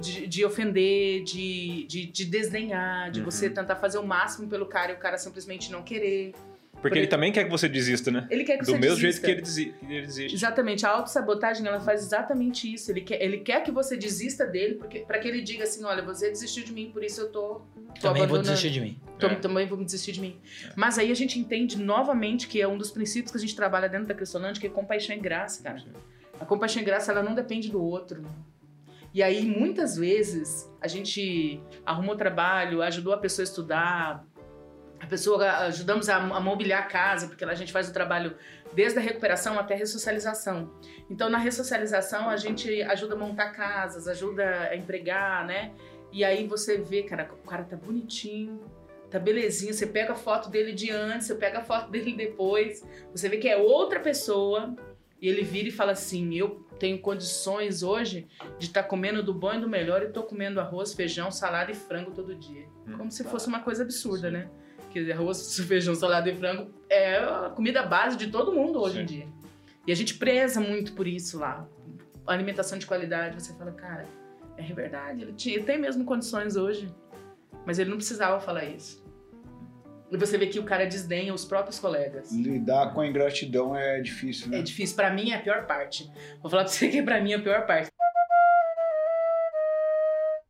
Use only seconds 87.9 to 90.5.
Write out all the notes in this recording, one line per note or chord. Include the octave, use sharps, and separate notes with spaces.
F5
F5
F5
E5
E5
D#5
E5
D#5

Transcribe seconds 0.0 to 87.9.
De, de ofender, de, de, de desdenhar, de Uhum. você tentar fazer o máximo pelo cara e o cara simplesmente não querer. Porque ele também quer que você desista, né? Ele quer que Do você mesmo desista. jeito que ele, desi- ele desiste. Exatamente, a autossabotagem ela faz exatamente isso. Ele quer, ele quer que você desista dele, porque para que ele diga assim: olha, você desistiu de mim, por isso eu tô, tô Também vou desistir de mim. Tô- É. Também vou me desistir de mim. Mas aí a gente entende novamente que é um dos princípios que a gente trabalha dentro da Cristolândia, que é compaixão e graça, cara. A compaixão e graça, ela não depende do outro. E aí, muitas vezes, a gente arrumou trabalho, ajudou a pessoa a estudar, a pessoa ajudamos a, a mobiliar a casa, porque a gente faz o trabalho desde a recuperação até a ressocialização. Então, na ressocialização, a gente ajuda a montar casas, ajuda a empregar, né? E aí você vê, cara, o cara tá bonitinho, tá belezinho. Você pega a foto dele de antes, você pega a foto dele depois, você vê que é outra pessoa. E ele vira e fala assim: Eu tenho condições hoje de estar comendo do bom e do melhor e tô comendo arroz, feijão, salada e frango todo dia. Hum. Como se fosse uma coisa absurda, né? Que arroz, feijão, salada e frango é a comida base de todo mundo hoje em Sim. dia. E a gente preza muito por isso lá. Alimentação de qualidade, você fala, cara, é verdade, ele, tinha, ele tem mesmo condições hoje. Mas ele não precisava falar isso. E você vê que o cara desdenha os próprios colegas. Lidar com a ingratidão é difícil, né? É difícil. Pra mim é a pior parte. Vou falar pra você que pra mim é a pior parte.